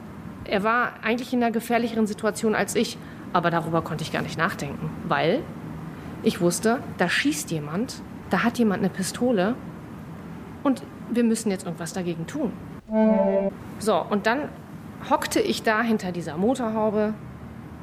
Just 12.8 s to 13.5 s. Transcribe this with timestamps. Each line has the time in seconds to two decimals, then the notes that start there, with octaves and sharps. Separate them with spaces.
12.90 A3
13.06 G3
13.21 G3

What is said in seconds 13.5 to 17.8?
So, und dann hockte ich da hinter dieser Motorhaube